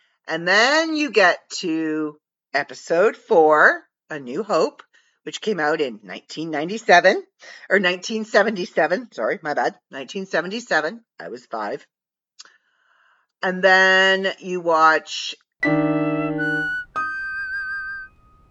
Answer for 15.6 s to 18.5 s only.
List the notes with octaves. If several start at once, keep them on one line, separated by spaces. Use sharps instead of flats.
D#3 D4 E5 B6
F#6
D#6 G6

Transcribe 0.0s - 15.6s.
And then you get to episode four, A New Hope, which came out in 1997 or 1977. Sorry, my bad. 1977. I was five. And then you watch